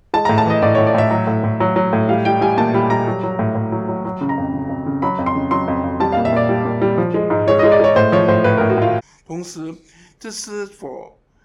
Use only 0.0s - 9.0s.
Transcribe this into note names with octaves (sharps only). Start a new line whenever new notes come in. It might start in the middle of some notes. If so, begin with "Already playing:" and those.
G#3 A5
A2 A#5
A5
E3 D#5
A2 D5
A2 C#5
D5
A2 E5
F#3
A2
A2
F#3
F#3
A2
G3 F5
G3 G5
G3 G#5
A#2 A5
G3 B5
G3 A#5
F#3
F#3
A2
A2
F#3
F#3
F#3
C#3
A#5
F2
C#3
F2
C#3
F#3 B5
F2
C6
C#3
F#3 C6
F2
F2
G3 A5
A#2 F5
E5
A#2 D5
G3
A#2
G3
F3
G#3
G#2
G#3 C#5
G#3 D#5
D5
G#3 C#5
A2 C5
F3 C#5
A2 C5
A2 B4
A2 A#4
F#4
A2 F4